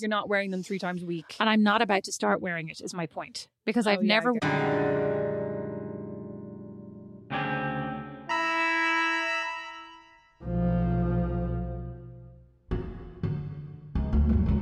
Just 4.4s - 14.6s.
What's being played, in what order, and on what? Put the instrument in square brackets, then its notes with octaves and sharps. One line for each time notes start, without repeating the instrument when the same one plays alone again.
[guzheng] F#2 A#2 D3 D#3 G3 G#3
[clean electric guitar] D2 C#3 C4 G4 D5 G#5
[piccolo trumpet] E4 [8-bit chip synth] A#5 B5 E6
[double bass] B1 F3
[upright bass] F4
D3
C#2
D2 A3
F#2 G3
C#2 C#3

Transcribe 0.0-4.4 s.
Not, you're not wearing them three times a week. and I'm not about to start wearing it. Is my point because Oh, I've yeah, never.